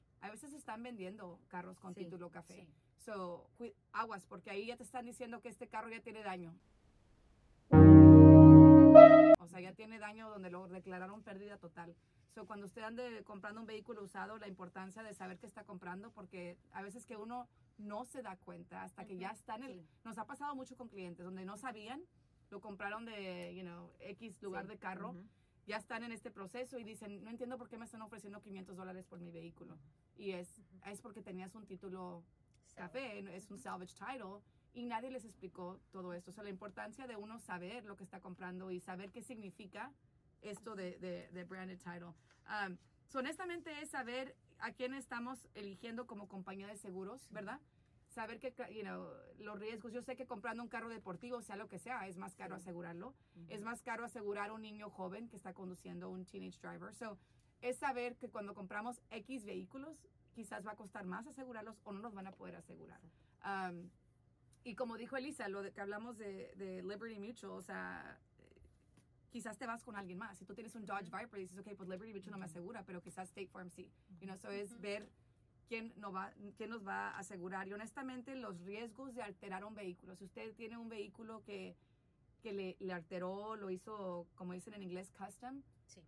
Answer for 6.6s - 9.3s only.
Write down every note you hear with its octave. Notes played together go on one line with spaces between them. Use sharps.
F#2 D#3 C#4 D#4
D#5 E5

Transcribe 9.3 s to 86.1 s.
O sea, ya tiene daño donde lo declararon pérdida total. So, cuando usted ande comprando un vehículo usado, la importancia de saber qué está comprando, porque a veces que uno no se da cuenta hasta que ya está en el... Sí. Nos ha pasado mucho con clientes donde no sabían, lo compraron de, you know, X lugar Sí. de carro Ujú. ya están en este proceso y dicen, no entiendo por qué me están ofreciendo 500 dólares por mi vehículo. Y es, es porque tenías un título café, es un salvage title y nadie les explicó todo esto. O sea, la importancia de uno saber lo que está comprando y saber qué significa esto de, de, de branded title. Um, so, honestamente es saber a quién estamos eligiendo como compañía de seguros, ¿verdad? Saber que, you know, los riesgos. Yo sé que comprando un carro deportivo, sea lo que sea, es más caro Sí. asegurarlo. Es más caro asegurar a un niño joven que está conduciendo un teenage driver. So, es saber que cuando compramos X vehículos, quizás va a costar más asegurarlos o no nos van a poder asegurar. Um, y como dijo Elisa, lo de que hablamos de, de Liberty Mutual, o sea, quizás te vas con alguien más. Si tú tienes un Dodge Viper y dices, ok, pues Liberty Mutual no me asegura, pero quizás State Farm sí. You know, so es ver quién, no va, quién nos va a asegurar. Y honestamente, los riesgos de alterar un vehículo. Si usted tiene un vehículo que, que le, le alteró, lo hizo, como dicen en inglés, custom, Sí.